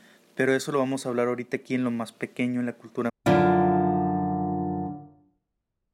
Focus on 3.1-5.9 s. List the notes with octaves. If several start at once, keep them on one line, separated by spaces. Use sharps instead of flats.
F#2 D3 F3 E4 F4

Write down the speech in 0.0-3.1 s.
Pero eso lo vamos a hablar ahorita aquí en lo más pequeño en la cultura